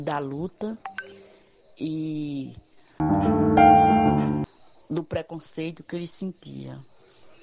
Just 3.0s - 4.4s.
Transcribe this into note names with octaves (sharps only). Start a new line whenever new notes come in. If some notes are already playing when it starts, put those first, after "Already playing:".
Already playing: D#2
G2
A3
D#3
D#3 F5 G5
D#3
A3
D2